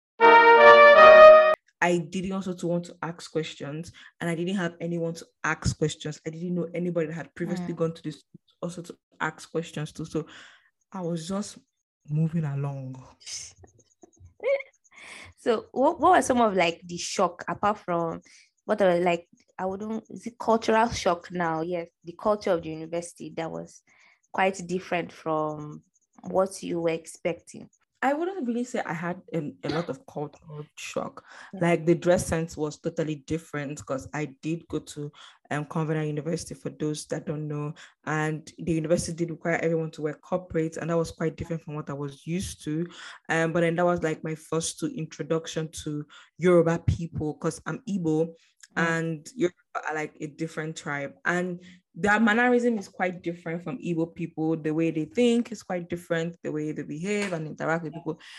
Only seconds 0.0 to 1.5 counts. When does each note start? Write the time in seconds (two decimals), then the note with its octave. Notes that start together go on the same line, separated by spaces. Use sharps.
0.20 A3 D#4 F#4 A#4
0.58 A#3 F#4 D5
0.95 G3 A#3 F#4 D#5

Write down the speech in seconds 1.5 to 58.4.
I didn't also to want to ask questions, and I didn't have anyone to ask questions. I didn't know anybody that had previously mm. gone to this also to ask questions too. So I was just moving along. so what, what was some of like the shock apart from what are like I wouldn't is it cultural shock now? Yes, the culture of the university that was quite different from what you were expecting. I wouldn't really say I had a, a lot of cultural shock. Like the dress sense was totally different because I did go to um, Covenant University for those that don't know, and the university did require everyone to wear corporate, and that was quite different from what I was used to. Um, but then that was like my first to introduction to Yoruba people because I'm Igbo, mm. and Yoruba are like a different tribe, and their mannerism is quite different from Igbo people. The way they think is quite different. The way they behave and interact with people